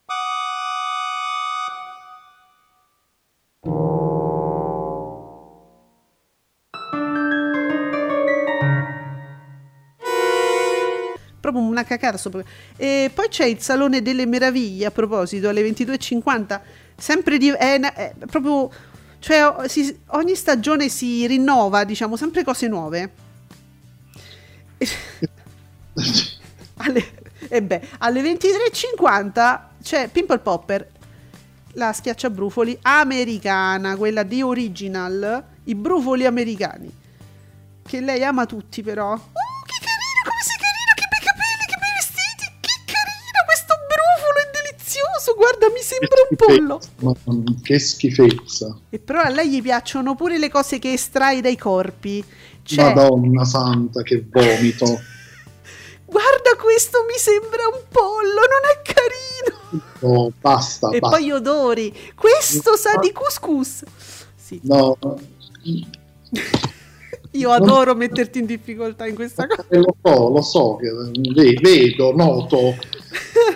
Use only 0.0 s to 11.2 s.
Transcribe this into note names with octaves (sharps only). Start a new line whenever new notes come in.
F#5 D6 D#6
A#1 D#2 D#3 E3
E6
D4
G6
G#6
C5
D#4
D5
C#5
B6
A#5
C#3
F4 F#4 A#4 B4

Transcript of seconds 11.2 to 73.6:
Proprio una cacata sopra. E poi c'è il Salone delle Meraviglie, a proposito, alle 22.50, sempre di... È, è proprio... Cioè si- ogni stagione si rinnova, diciamo, sempre cose nuove. Alle, e beh, alle 23.50 c'è Pimple Popper, la schiacciabrufoli americana, quella di original, i brufoli americani, che lei ama tutti però. Oh, che carino, come sei carino, che bei capelli, che bei vestiti, che carino, questo brufolo è delizioso, guarda, mi sembra un pollo. Ma che schifezza. E però a lei gli piacciono pure le cose che estrai dai corpi. Cioè, Madonna santa, che vomito. guarda questo mi sembra un pollo, non è carino. No, basta, E basta. poi odori. Questo sa di couscous. Sì, No, io adoro metterti in difficoltà in questa cosa. eh, lo so, lo so, vedo, noto